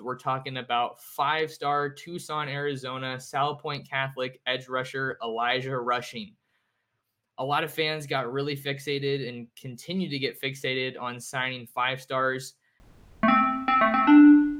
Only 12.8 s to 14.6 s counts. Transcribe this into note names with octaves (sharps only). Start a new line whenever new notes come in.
A3
C4
C4
A3
C4
D4